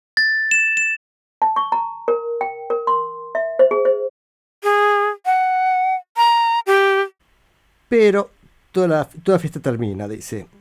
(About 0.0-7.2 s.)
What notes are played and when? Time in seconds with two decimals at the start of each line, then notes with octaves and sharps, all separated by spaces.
0.17 A6
0.51 E7
0.77 E7
1.42 A5
1.56 C#6
1.72 A#5
2.08 A#4
2.41 G5
2.70 A#4
2.87 C6
3.35 E5
3.59 C5
3.71 G#4
3.85 C5
4.63 G#4
5.26 F#5
6.17 A#5
6.67 G4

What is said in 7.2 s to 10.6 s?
Pero toda la, toda fiesta termina, dice.